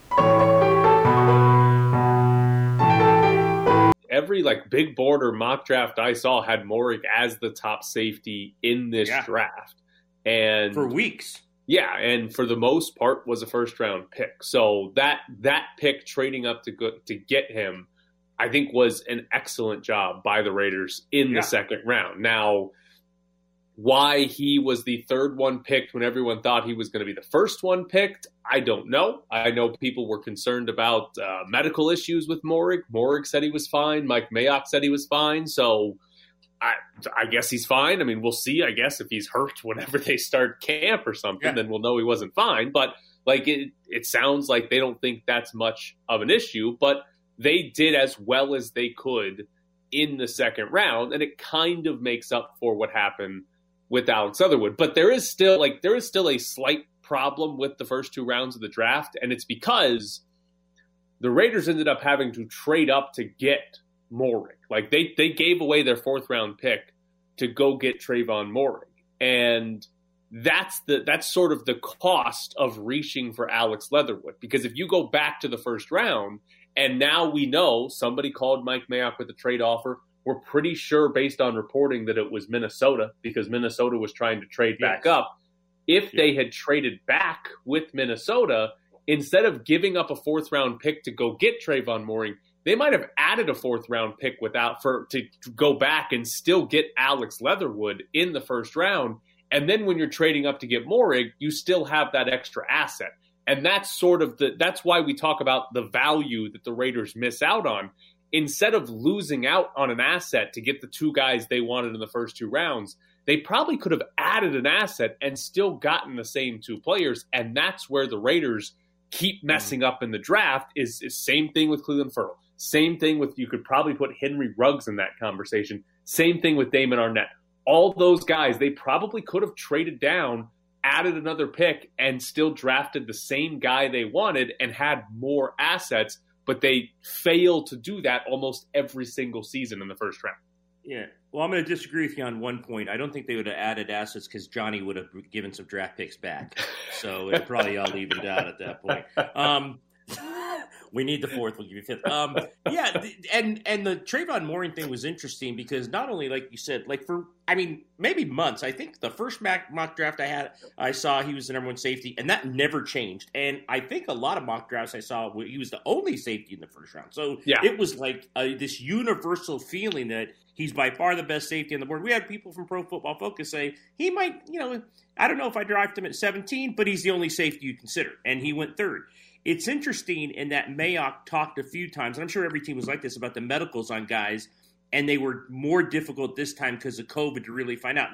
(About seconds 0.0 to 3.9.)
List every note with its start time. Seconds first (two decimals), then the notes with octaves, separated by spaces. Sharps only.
0.11 B5
0.18 A2 E3 C#5 C#6
0.39 C#5 C#6
0.61 G4 G5
0.84 A4 A5
1.05 B2 B5
1.17 C#6
1.27 B4 B5
1.93 B2
2.79 A2 E3 A5
2.90 G5
3.00 A4 A5
3.23 G4 G5
3.66 A2 E3 B4 B5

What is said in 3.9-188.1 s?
every like big board or mock draft I saw had Moehrig as the top safety in this Yeah. draft. And For weeks. Yeah, and for the most part was a first round pick. So that that pick trading up to go, to get him, I think was an excellent job by the Raiders in Yeah. the second round. Now, why he was the third one picked when everyone thought he was going to be the first one picked, I don't know. I know people were concerned about uh, medical issues with Moehrig. Moehrig said he was fine. Mike Mayock said he was fine. So I, I guess he's fine. I mean, we'll see. I guess if he's hurt whenever they start camp or something, Yeah. then we'll know he wasn't fine. But like it, it sounds like they don't think that's much of an issue. But they did as well as they could in the second round, and it kind of makes up for what happened with Alex Leatherwood. But there is still like there is still a slight problem with the first two rounds of the draft, and it's because the Raiders ended up having to trade up to get Moehrig. Like they they gave away their fourth round pick to go get Trevon Moehrig. And that's the that's sort of the cost of reaching for Alex Leatherwood. Because if you go back to the first round and now we know somebody called Mike Mayock with a trade offer, we're pretty sure based on reporting that it was Minnesota because Minnesota was trying to trade back Yes. up. If they had traded back with Minnesota, instead of giving up a fourth round pick to go get Trevon Moehrig, they might have added a fourth round pick without for to, go back and still get Alex Leatherwood in the first round. And then when you're trading up to get Moehrig, you still have that extra asset. And that's sort of the that's why we talk about the value that the Raiders miss out on. Instead of losing out on an asset to get the two guys they wanted in the first two rounds, they probably could have added an asset and still gotten the same two players. And that's where the Raiders keep messing up in the draft is, is same thing with Clelin Ferrell. Same thing with you could probably put Henry Ruggs in that conversation. Same thing with Damon Arnette. All those guys, they probably could have traded down, added another pick, and still drafted the same guy they wanted and had more assets, but they fail to do that almost every single season in the first round. Yeah. Well, I'm going to disagree with you on one point. I don't think they would have added assets because Johnny would have given some draft picks back. So it probably all evened out at that point. Um, We need the fourth. We'll give you fifth. Um, yeah, and and the Trevon Moehrig thing was interesting because not only, like you said, like for I mean maybe months. I think the first mock, mock draft I had, I saw he was the number one safety, and that never changed. And I think a lot of mock drafts I saw, he was the only safety in the first round. So Yeah. it was like uh this universal feeling that he's by far the best safety on the board. We had people from Pro Football Focus say he might, you know, I don't know if I draft him at 17, but he's the only safety you consider, and he went third. It's interesting in that Mayock talked a few times, and I'm sure every team was like this about the medicals on guys, and they were more difficult this time because of COVID to really find out.